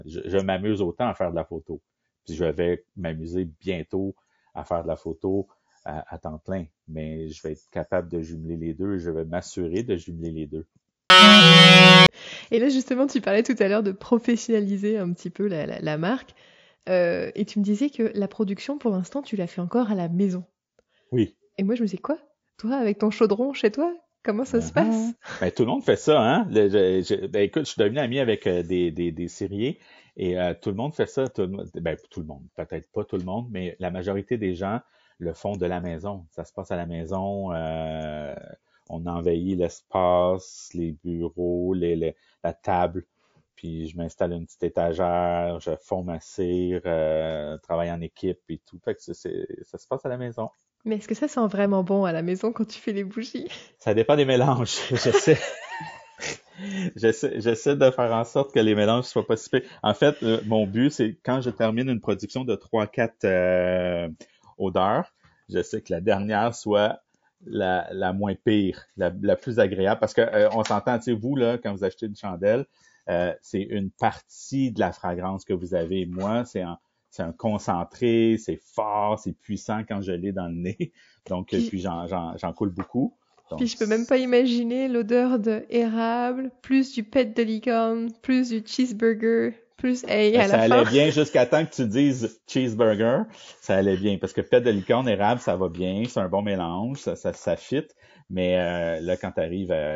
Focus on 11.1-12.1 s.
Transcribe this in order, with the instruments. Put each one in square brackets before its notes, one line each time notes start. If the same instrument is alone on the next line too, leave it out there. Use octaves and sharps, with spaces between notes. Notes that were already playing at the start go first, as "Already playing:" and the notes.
Already playing: [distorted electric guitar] F#3
[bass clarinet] G#3
E3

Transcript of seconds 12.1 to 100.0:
Et là, justement, tu parlais tout à l'heure de professionnaliser un petit peu la, la- la marque. Euh, et tu me disais que la production, pour l'instant, tu l'as fait encore à la maison. Oui. Et moi, je me disais, quoi? Toi, avec ton chaudron chez toi? Comment ça se passe? Ben, tout le monde fait ça, hein? Le- je- je- ben, écoute, je suis devenu ami avec euh, des, des, des et euh, tout le monde fait ça. Tout ben, tout le monde, peut-être pas tout le monde, mais la majorité des gens le font de la maison. Ça se passe à la maison. On envahit l'espace, les bureaux, les, les- la table. Puis je m'installe une petite étagère, je fonds ma cire, euh, travaille en équipe et tout. Fait que c'est- ça se passe à la maison. Mais est-ce que ça sent vraiment bon à la maison quand tu fais les bougies? Ça dépend des mélanges. J'essaie. J'essaie, j'essaie de faire en sorte que les mélanges soient pas si. En fait, euh, mon but, c'est quand je termine une production de 3-4 euh, odeurs, j'essaie que la dernière soit la, la moins pire, la, la plus agréable. Parce que euh, on s'entend, tu sais, vous, là, quand vous achetez une chandelle, euh, c'est une partie de la fragrance que vous avez. Moi, c'est un, c'est un concentré, c'est fort, c'est puissant quand je l'ai dans le nez. Donc, Puis- puis j'en, j'en, j'en coule beaucoup. Donc, Puis je peux même pas imaginer l'odeur de érable, plus du pet de licorne, plus du cheeseburger, plus hey, Ben, à ça la allait fin. bien jusqu'à temps que tu dises cheeseburger. Ça allait bien parce que pet de licorne, érable, ça va bien. C'est un bon mélange. Ça, ça, ça fit. Mais euh, là, quand tu arrives,